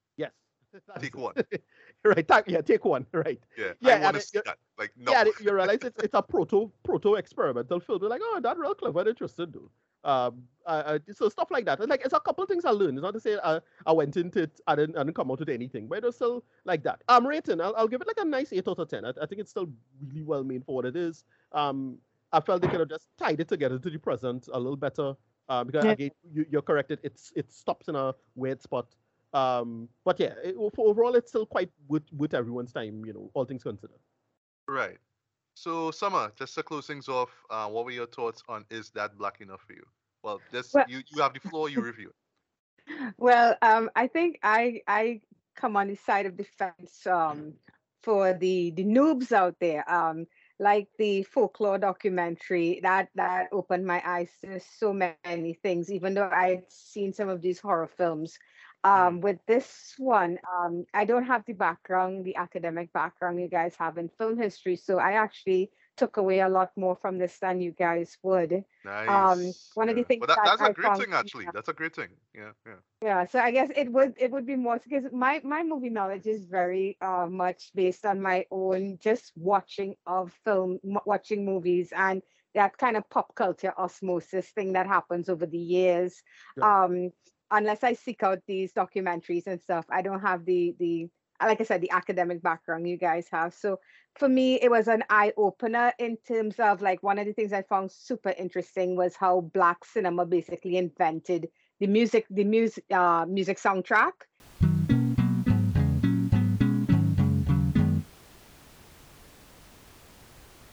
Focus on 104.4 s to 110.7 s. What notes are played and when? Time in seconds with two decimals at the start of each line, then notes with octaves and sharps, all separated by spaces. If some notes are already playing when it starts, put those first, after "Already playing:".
104.61 F#2 D#3 F#3
104.89 B2 A#3 C#4
105.18 B2 F#3 A#3
105.46 G#2 F#3 B3
105.75 E2 C#3 G#3
106.03 A#2 F#3 C#4
106.32 G#2 F#3 B3
106.60 B2 G#3 C#4
106.89 G#2 D#3 F#3 C#4
107.17 F#2 C#3 G#3
107.46 D#2 C#3 F#3
107.75 F#2 D#3 G#3 B3